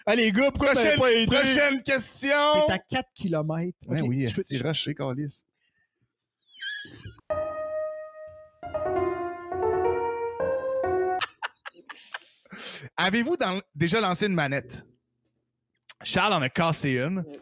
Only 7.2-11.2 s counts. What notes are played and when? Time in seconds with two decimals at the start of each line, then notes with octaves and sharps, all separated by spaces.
7.30 D#5
8.63 F5
8.74 D#5
8.85 F#4
8.96 F4
9.52 F#4
9.62 A4
9.73 F#4
9.84 A#4
10.40 C5
10.83 F#4